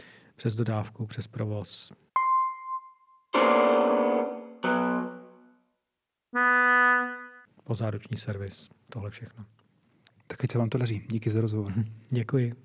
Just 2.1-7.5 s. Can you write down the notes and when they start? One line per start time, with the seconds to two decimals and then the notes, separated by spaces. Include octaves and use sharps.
2.16 C6
3.34 A#3 B3 C#4 D4 G#4 C5
4.64 F#3 B3
6.35 B3